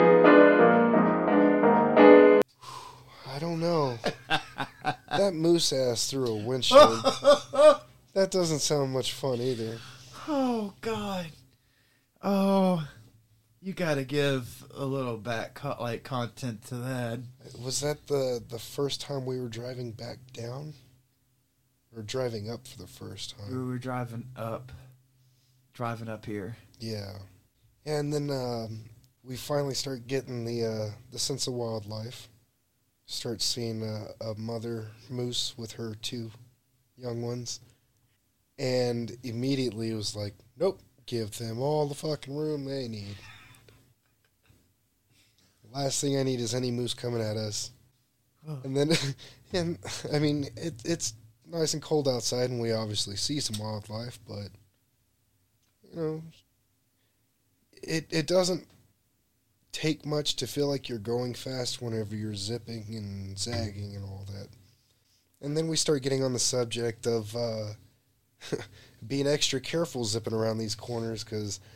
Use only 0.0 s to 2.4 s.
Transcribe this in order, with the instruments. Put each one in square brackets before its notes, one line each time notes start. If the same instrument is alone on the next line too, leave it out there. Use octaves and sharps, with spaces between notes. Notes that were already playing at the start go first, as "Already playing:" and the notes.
Already playing: [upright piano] F3 B3 D#4 G#4
G#3 D4 F4 B4 D5
A#2 F3 A#3
F2 F3 G#3 D#4
G#3 B3 D4
G#2 D#3 A#3 D#4
G#3 B3 D4 G#4